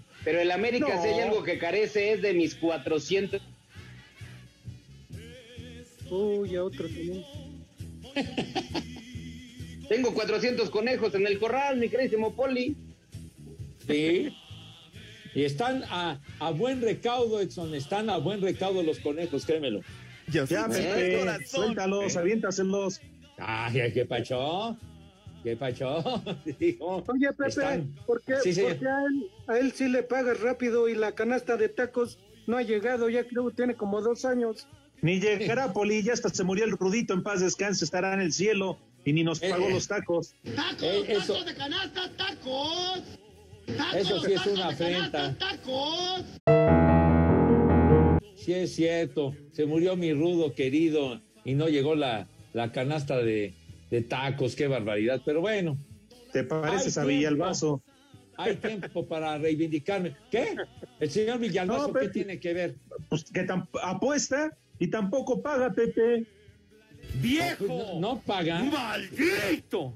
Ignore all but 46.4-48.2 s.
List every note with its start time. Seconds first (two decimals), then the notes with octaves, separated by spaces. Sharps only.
46.47 D#3 E5
46.67 E2
46.88 E2
47.09 E2
47.29 E1
47.48 A#3
47.69 E2
47.89 D#3